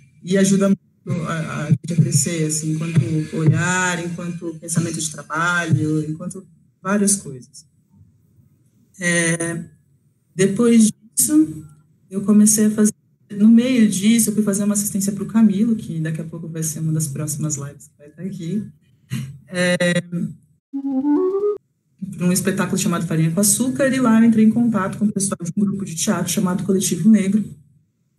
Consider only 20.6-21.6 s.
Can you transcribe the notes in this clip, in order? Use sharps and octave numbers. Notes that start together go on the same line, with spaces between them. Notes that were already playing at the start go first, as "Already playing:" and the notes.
C#4
C#4
C4
D4
F#4
G4
G#4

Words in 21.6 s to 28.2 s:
para um espetáculo chamado Farinha com Açúcar, e lá eu entrei em contato com o pessoal de um grupo de teatro chamado Coletivo Negro,